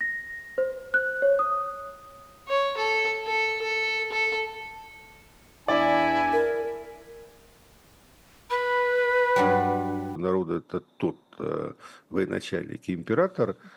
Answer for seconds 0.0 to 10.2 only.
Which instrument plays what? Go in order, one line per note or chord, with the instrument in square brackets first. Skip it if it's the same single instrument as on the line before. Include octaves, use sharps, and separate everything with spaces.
[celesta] A#6
C5
F#6
C#5
D#6
[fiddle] C#5
A4
A4
A4
A4
[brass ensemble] E2 D4 G#5 [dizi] E4 [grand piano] D5
[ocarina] A#4
[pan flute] B4 [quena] B5
[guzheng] G2 F#3 G3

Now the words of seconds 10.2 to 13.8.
народа– это тот э, военачальник и император,